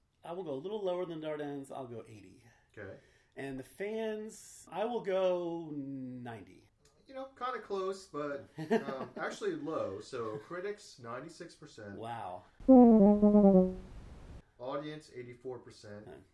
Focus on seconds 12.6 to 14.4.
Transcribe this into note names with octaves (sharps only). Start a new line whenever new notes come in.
C4
B3
A#3
A3
G3
G#3
G#3
G#3
G3
F#3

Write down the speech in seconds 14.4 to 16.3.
Audience, 84%.